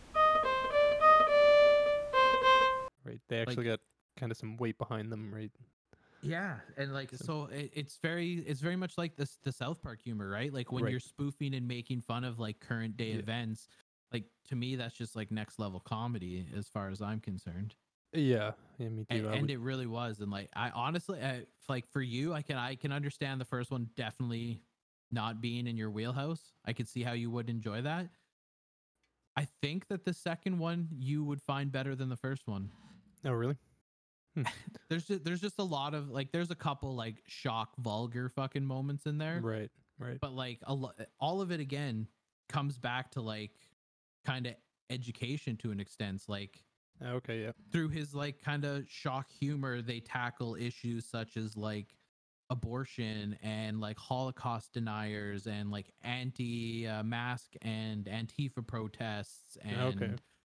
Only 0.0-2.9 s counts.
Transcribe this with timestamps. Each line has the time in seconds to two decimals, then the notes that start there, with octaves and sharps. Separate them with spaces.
0.16 D#5
0.45 C5
0.72 D5
1.01 D#5
1.29 D5
2.14 C5
2.43 C5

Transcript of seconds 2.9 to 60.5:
Right. They actually got kind of some weight behind them, right? Yeah, and like So- it, it's very it's very much like this the South Park humor, right? Like when Right. you're spoofing and making fun of like current day Yeah. events. Like to me, that's just like next level comedy as far as I'm concerned. Yeah. Yeah, me too. And, and would- it really was. And like I honestly, I, like for you, I can I can understand the first one definitely not being in your wheelhouse. I could see how you would enjoy that. I think that the second one you would find better than the first one. Oh, really? There's just, there's just a lot of like there's a couple like shock vulgar fucking moments in there. Right. Right. but like a lo- all of it again comes back to like kind of education to an extent like Okay. Yeah. through his like kind of shock humor they tackle issues such as like abortion and like holocaust deniers and like anti uh, mask and antifa protests and Okay.